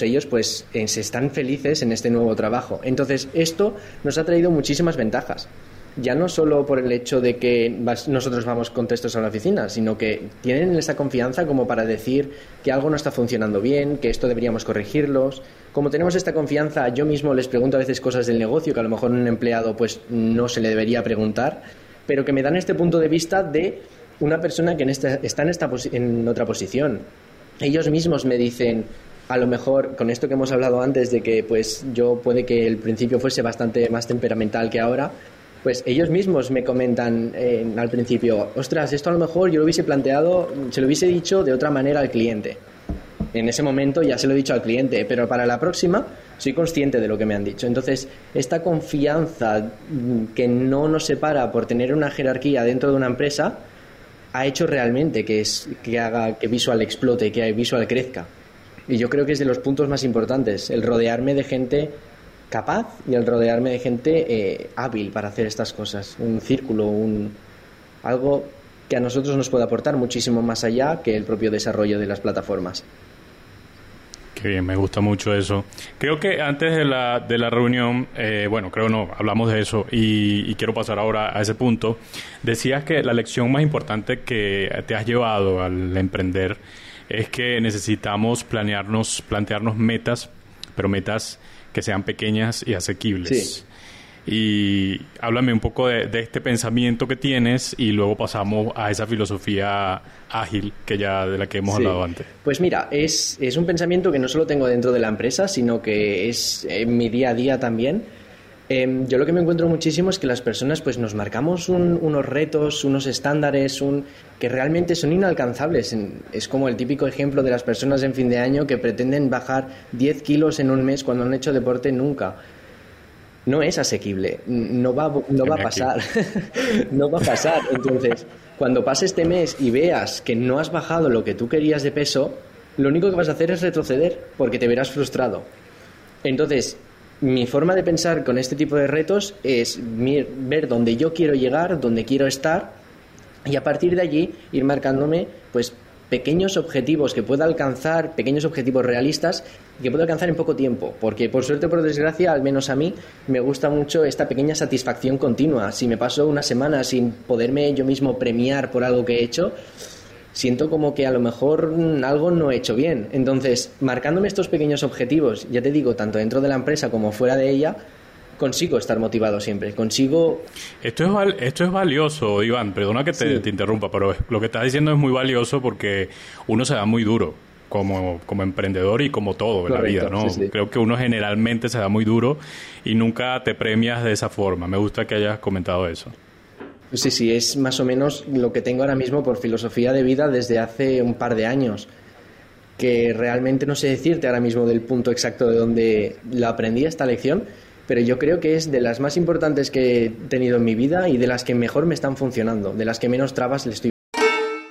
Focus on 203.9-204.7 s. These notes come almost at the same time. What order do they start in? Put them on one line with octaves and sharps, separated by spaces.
A#4 D#4 A4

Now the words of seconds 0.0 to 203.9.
ellos pues se están felices en este nuevo trabajo. Entonces, esto nos ha traído muchísimas ventajas ya no solo por el hecho de que nosotros vamos con textos a la oficina, sino que tienen esa confianza como para decir que algo no está funcionando bien, que esto deberíamos corregirlos. Como tenemos esta confianza, yo mismo les pregunto a veces cosas del negocio que a lo mejor un empleado pues no se le debería preguntar, pero que me dan este punto de vista de una persona que en esta, está en, esta en otra posición. Ellos mismos me dicen, a lo mejor con esto que hemos hablado antes de que pues yo puede que el principio fuese bastante más temperamental que ahora, pues ellos mismos me comentan eh, al principio, ostras, esto a lo mejor yo lo hubiese planteado, se lo hubiese dicho de otra manera al cliente. En ese momento ya se lo he dicho al cliente, pero para la próxima soy consciente de lo que me han dicho. Entonces, esta confianza que no nos separa por tener una jerarquía dentro de una empresa ha hecho realmente que, es, que haga que Visual explote, que Visual crezca. Y yo creo que es de los puntos más importantes, el rodearme de gente capaz y al rodearme de gente eh, hábil para hacer estas cosas. Un círculo, un algo que a nosotros nos puede aportar muchísimo más allá que el propio desarrollo de las plataformas. Qué bien, me gusta mucho eso. Creo que antes de la, de la reunión, eh, bueno, creo no, hablamos de eso y, y, quiero pasar ahora a ese punto. Decías que la lección más importante que te has llevado al emprender es que necesitamos planearnos, plantearnos metas, pero metas que sean pequeñas y asequibles. Y háblame un poco de, este pensamiento que tienes y luego pasamos a esa filosofía ágil que ya de la que hemos hablado antes. Pues mira, es, es un pensamiento que no solo tengo dentro de la empresa, sino que es en mi día a día también Em, yo lo que me encuentro muchísimo es que las personas pues nos marcamos unos retos, unos estándares un, que realmente son inalcanzables. Es como el típico ejemplo de las personas en fin de año que pretenden bajar 10 kilos en un mes cuando han hecho deporte nunca. No es asequible, no va, no va a pasar, no va a pasar. Entonces, cuando pase este mes y veas que no has bajado lo que tú querías de peso, lo único que vas a hacer es retroceder porque te verás frustrado. Entonces, mi forma de pensar con este tipo de retos es ver dónde yo quiero llegar, dónde quiero estar y a partir de allí ir marcándome pues pequeños objetivos que pueda alcanzar, pequeños objetivos realistas que pueda alcanzar en poco tiempo, porque por suerte o por desgracia, al menos a mí, me gusta mucho esta pequeña satisfacción continua. Si me paso una semana sin poderme yo mismo premiar por algo que he hecho, siento como que a lo mejor algo no he hecho bien. Entonces, marcándome estos pequeños objetivos, ya te digo, tanto dentro de la empresa como fuera de ella, consigo estar motivado siempre, consigo... Esto es, esto es valioso, Iván, perdona que te, te, interrumpa, pero lo que estás diciendo es muy valioso porque uno se da muy duro. como, como emprendedor y como todo en la vida, ¿no? Creo que uno generalmente se da muy duro y nunca te premias de esa forma. Me gusta que hayas comentado eso. Sí, sí, es más o menos lo que tengo ahora mismo por filosofía de vida desde hace un par de años, que realmente no sé decirte ahora mismo del punto exacto de donde la aprendí esta lección, pero yo creo que es de las más importantes que he tenido en mi vida y de las que mejor me están funcionando, de las que menos trabas le estoy